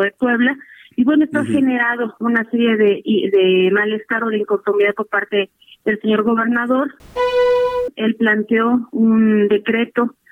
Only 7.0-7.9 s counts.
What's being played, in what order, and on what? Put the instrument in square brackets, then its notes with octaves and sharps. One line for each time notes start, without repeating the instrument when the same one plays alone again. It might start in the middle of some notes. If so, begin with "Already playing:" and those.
[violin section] B4